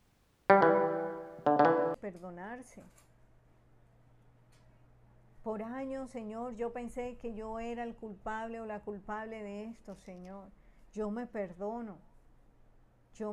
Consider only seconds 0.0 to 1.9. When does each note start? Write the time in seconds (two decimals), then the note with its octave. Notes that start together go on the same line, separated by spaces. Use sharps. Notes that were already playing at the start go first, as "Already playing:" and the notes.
0.50 G3
0.62 E3
1.46 D3
1.59 D3
1.65 E3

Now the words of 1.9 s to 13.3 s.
perdonarse. Por años, Señor, yo pensé que yo era el culpable o la culpable de esto, Señor. Yo me perdono. Yo